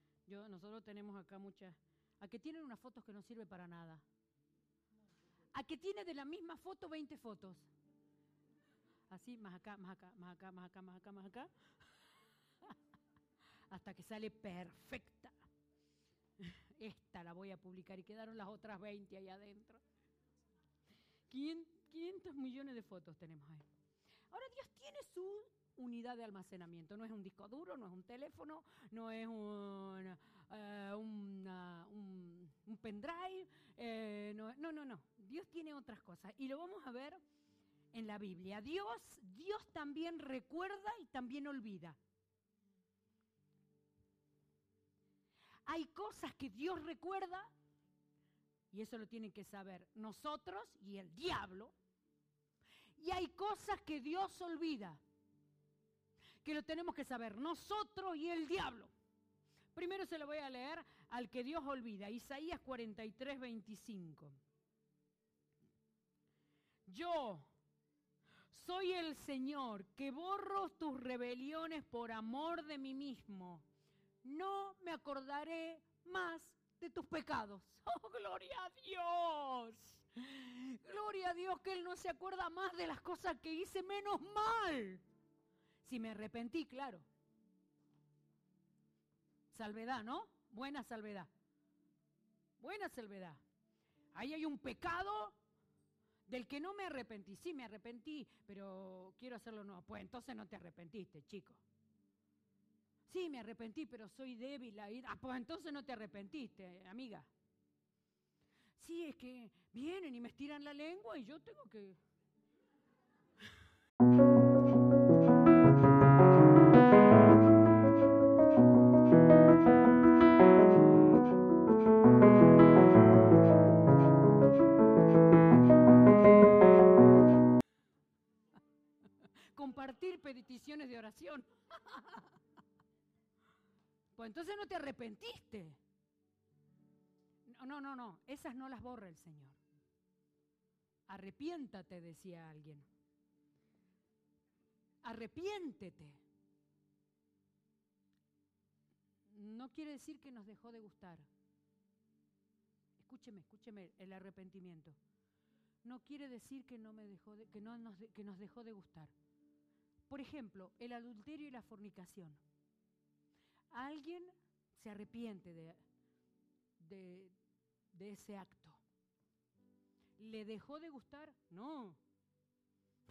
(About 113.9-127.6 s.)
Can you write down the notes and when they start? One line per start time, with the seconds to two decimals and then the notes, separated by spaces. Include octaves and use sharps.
114.00 B2
114.18 C#4
114.37 B2
114.55 C#4
114.73 B2
114.91 C#4
115.09 E3
115.28 B3
115.46 E4
115.64 C#3
115.83 C#3
116.01 C#3
116.19 F#3
116.37 D#3
116.56 E4
116.73 B3
116.92 G#3
117.11 A2
117.29 E4
117.47 E4
117.66 E4
117.83 C#4
118.02 C#4
118.20 C#4
118.38 D#4
118.57 B2
118.74 B2
118.93 D#4
119.12 E3
119.30 D#4
119.48 E4
119.66 B3
119.85 B3
120.03 E4
120.21 E4
120.39 F#3
120.58 G#3
120.76 D#3
120.94 D#3
121.13 B3
121.31 F#3
121.49 E4
121.67 A3
121.86 A3
122.04 B2
122.22 G#3
122.41 E3
122.59 E4
122.76 F#3
122.95 A2
123.13 A2
123.31 E3
123.50 D#4
123.68 E3
123.87 C#3
124.04 D#4
124.23 G#3
124.41 C#4
124.59 E4
124.78 A3
124.97 E3
125.14 E3
125.32 E3
125.51 B2
125.70 D#4
125.87 B2
126.06 G#3
126.24 G#3
126.42 G#3
126.61 F#3
126.79 F#3
126.98 B2
127.15 D#4
127.33 D#4